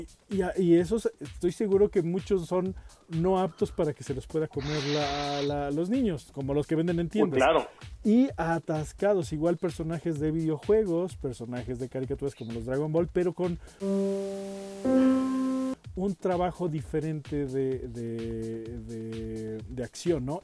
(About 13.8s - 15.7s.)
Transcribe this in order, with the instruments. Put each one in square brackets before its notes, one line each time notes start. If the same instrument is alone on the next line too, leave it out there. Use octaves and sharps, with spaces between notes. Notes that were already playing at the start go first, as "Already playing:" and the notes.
Already playing: [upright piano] G3
C4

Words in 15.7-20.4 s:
un trabajo diferente de, de, de, de acción, ¿no?